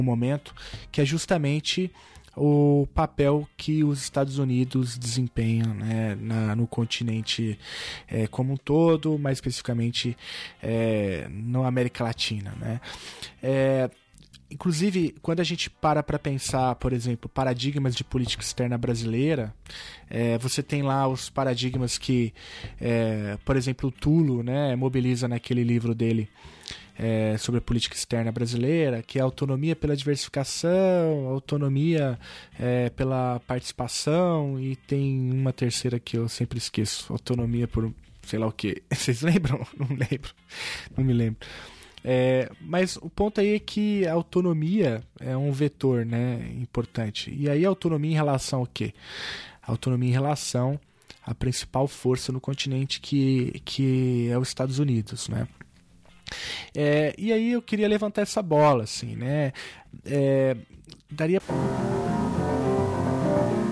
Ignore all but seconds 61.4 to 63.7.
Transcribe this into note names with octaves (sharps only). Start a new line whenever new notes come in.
F2 C3 D#3
C2
A#2 G3
D#2
D#3 G#3
F1
F2 D3
C3
G3 C4 G4
G1
F2 C3
C3
D#3 G3 D4
A#1
A#2 G#3